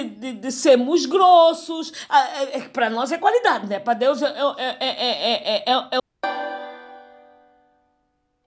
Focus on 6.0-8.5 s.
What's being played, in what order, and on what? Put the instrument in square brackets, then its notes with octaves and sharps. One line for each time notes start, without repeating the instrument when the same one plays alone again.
[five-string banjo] B3 D4 D5 G5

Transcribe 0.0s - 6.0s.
de, de sermos grossos. É, para nós é qualidade, né? Para Deus é, é, é, é,